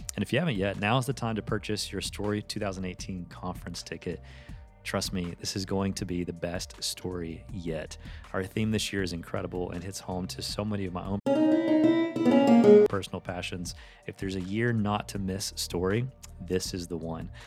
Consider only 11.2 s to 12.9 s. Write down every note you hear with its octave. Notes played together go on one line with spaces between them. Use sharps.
C#4
D#4
E4
D#4
E4
E4
B3
C#4
A#3
G#3